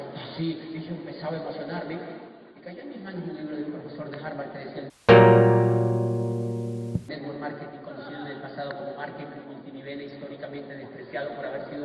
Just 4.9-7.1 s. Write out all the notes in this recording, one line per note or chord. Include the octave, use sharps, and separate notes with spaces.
A#2 F#3 G3 A#3 A#4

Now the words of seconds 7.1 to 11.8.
network marketing conocido en el pasado como marketing multinivel e históricamente despreciado por haber sido